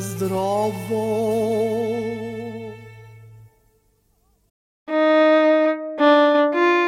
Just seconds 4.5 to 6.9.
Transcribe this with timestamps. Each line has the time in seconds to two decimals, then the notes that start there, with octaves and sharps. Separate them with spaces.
4.91 D#4
5.99 D4
6.54 F4